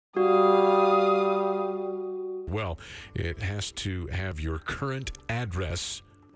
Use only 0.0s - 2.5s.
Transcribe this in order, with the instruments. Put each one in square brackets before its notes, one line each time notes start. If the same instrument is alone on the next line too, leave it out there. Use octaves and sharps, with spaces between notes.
[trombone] G3 [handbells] F#4 [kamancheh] F5 D#6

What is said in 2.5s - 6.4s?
well. It has to have your current address